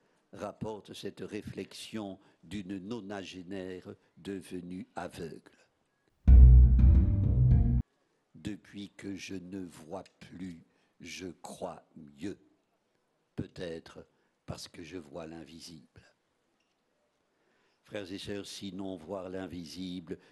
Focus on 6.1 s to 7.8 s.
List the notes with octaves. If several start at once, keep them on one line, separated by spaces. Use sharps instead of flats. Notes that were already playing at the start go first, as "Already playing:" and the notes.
B1
A3
E2
G2
B1
A#3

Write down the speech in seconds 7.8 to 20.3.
Depuis que je ne vois plus, je crois mieux, peut-être parce que je vois l'invisible. Frères et sœurs, sinon voir l'invisible,